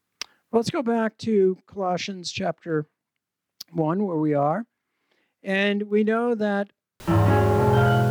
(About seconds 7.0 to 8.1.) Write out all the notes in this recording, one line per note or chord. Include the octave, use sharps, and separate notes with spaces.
E2 G#2
C#4 F#4 G#4
B2
F5 G6
F#6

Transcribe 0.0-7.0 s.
Well, let's go back to Colossians chapter 1, where we are. And we know that